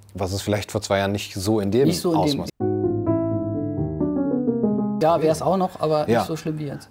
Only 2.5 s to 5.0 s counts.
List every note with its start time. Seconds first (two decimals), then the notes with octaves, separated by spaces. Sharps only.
2.60 G#2 F#4
2.83 A1 F4
3.06 A1 E4
3.31 G#2
3.54 D3
3.77 D#2
4.00 F#3 D4
4.16 C#4
4.24 D3
4.31 B3
4.47 C3 A#3
4.63 G#3
4.71 C3
4.78 G#3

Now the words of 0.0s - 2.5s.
Was es vielleicht vor zwei Jahren nicht so in dem nicht so in Ausmaß dem,